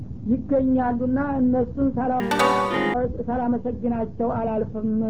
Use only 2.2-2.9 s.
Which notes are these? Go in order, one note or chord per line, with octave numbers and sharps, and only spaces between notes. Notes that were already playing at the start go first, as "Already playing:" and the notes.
Already playing: A#2 G3 A#3
D4
B3 C#4
D#3 G#3 C4 F4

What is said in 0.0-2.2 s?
ይገኛሉና እነሱን